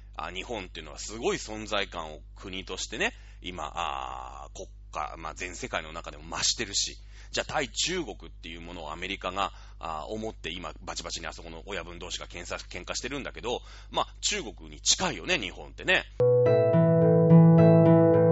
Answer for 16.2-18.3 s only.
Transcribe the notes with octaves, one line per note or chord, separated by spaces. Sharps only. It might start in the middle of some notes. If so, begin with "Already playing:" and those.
Already playing: B2
A2 E5
E3
A2
E3
A2 E5
E3
A2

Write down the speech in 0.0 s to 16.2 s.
あ日本っていうのはすごい存在感を国としてね、今、あ国家、まあ、全世界の中でも増してるし、じゃあ対中国っていうものをアメリカが、あ思って今バチバチにあそこの親分同士が喧嘩喧嘩してるんだけど、まあ、中国に近いよね、日本ってね。